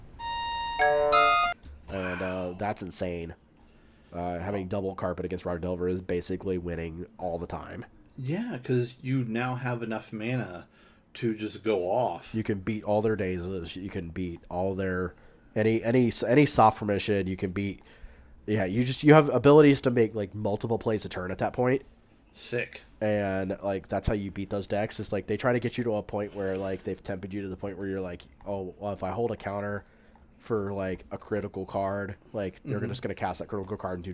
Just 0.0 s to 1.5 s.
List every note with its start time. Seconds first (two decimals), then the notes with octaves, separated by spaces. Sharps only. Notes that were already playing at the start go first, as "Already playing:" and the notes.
0.21 A#5
0.79 D3 F#5 G#6
1.13 F5 D#6 E6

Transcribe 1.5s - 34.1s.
and uh, that's insane. Uh, having double carpet against Rug Delver is basically winning all the time. Yeah, because you now have enough mana to just go off. You can beat all their dazes. You can beat all their any any any soft permission. You can beat. Yeah, you just you have abilities to make like multiple plays a turn at that point. Sick. and like that's how you beat those decks. It's like they try to get you to a point where like they've tempted you to the point where you're like, oh, well, if I hold a counter for like a critical card, like they're just gonna cast that critical card and do